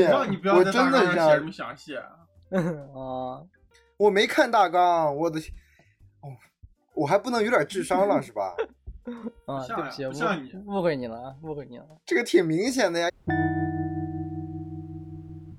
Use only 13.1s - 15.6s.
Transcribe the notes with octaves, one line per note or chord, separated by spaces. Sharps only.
F#2 D#3 D#4 E4 F#5 A6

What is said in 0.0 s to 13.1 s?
让你不要我在大纲上写这么，详细。啊啊，我没看大纲，我的哦，我还不能有点智商了是吧？啊，对不起，不像你误误会你了，啊，误会你了。这个挺明显的呀。